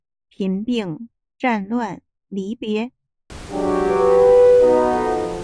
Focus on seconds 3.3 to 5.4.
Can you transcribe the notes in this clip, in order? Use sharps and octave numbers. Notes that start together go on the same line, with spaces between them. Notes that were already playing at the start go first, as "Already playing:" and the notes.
F#3 G#3 D4 G4
B4
B3 D#4 F#4
F3 A4